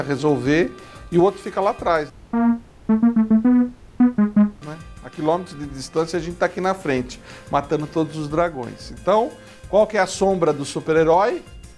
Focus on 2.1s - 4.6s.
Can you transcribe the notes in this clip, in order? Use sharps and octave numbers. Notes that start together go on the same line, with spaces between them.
A#3
A3
A#3
A3
A3
B3
B3
G#3
G#3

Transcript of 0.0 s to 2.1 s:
resolver e o outro fica lá atrás,